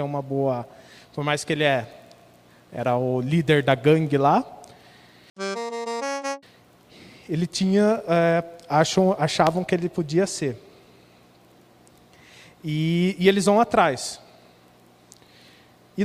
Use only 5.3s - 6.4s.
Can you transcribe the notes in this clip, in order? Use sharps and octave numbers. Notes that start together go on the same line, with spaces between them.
G3
A#3
A#3
A#3
C#4
C#4